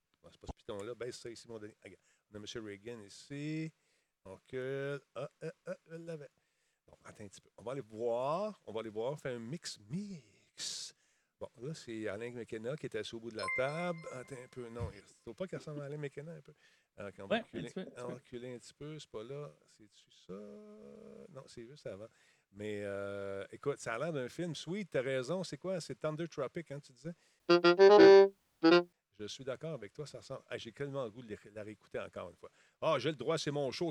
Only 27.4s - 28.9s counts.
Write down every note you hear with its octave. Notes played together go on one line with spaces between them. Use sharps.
F3
F3
G3
G#3
E3 G3
E3
F3